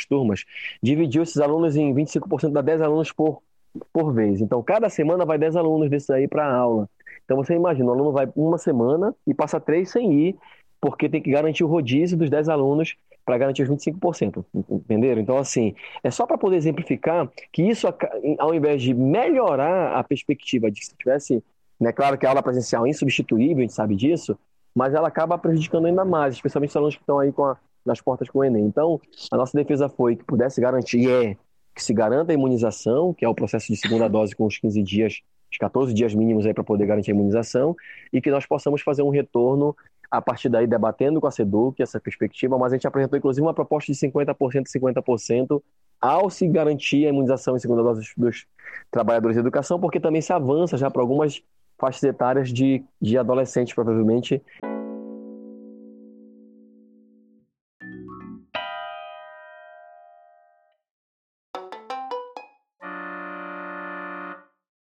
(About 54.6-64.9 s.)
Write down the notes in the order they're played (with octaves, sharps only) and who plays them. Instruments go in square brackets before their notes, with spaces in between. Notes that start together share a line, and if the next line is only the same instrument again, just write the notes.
[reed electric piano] A3 C#4 F#4 B4
[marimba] A#2 F#3 C4 D#4 A6
D2 D4 F#4
C#6 D#6 E6
F#3 A3 C4 C#4
[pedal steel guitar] D#5 F5 G5 B5
[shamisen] F#3
A3
C4
B4
G#5
[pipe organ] F#3 D4 F4 D5 D#5